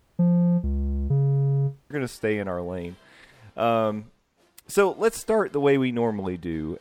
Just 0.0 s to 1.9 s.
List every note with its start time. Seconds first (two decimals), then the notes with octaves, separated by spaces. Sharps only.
0.19 F3
0.63 C#2
1.10 C#3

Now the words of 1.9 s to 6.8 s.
gonna stay in our lane. Um, so let's start the way we normally do,